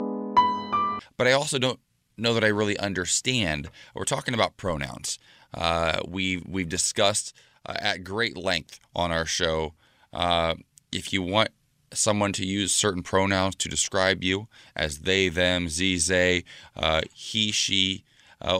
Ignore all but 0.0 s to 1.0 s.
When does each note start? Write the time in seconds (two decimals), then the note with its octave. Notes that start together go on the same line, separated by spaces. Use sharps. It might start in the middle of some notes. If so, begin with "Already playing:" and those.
Already playing: G#3 B3 D4
0.37 B5
0.73 D6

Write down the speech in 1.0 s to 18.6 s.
but I also don't know that I really understand. We're talking about pronouns. Uh, we we've discussed uh, at great length on our show. Uh, if you want someone to use certain pronouns to describe you as they, them, ze, they, uh, he, she, uh,